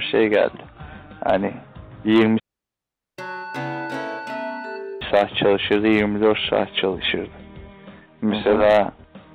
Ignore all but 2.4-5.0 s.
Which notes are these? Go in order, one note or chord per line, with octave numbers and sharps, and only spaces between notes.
F#3 A5 F#6
C#3 B3 E4 D5
A#3 C#4 E4 A4 B4
A3 B3 C#4 E5 A#5
G4 A4